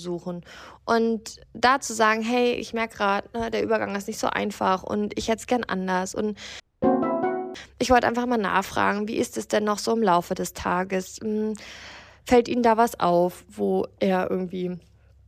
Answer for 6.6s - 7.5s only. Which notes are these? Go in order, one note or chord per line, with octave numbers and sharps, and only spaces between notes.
A#3 C4 C#4 F#4 C5
E4 E5
F#4 F#5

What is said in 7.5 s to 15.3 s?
ich wollte einfach mal nachfragen, wie ist es denn noch so im Laufe des Tages? Hm, fällt Ihnen da was auf, wo er irgendwie